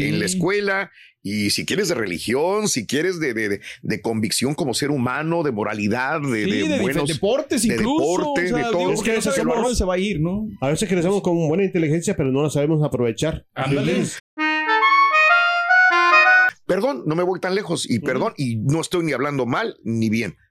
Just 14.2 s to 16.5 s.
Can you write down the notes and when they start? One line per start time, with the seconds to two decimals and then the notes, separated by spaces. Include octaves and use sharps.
14.38 D#4
14.68 A4
14.82 C#6
15.13 D#5
15.30 F5
15.69 F#5
15.91 F4
16.12 D#5
16.25 F#5